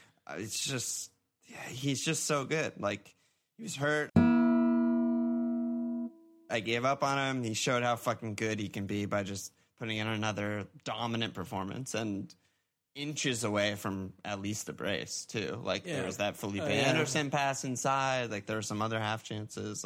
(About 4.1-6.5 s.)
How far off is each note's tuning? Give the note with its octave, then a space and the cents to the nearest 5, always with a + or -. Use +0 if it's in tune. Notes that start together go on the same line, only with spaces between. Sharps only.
A#3 +45 E4 +0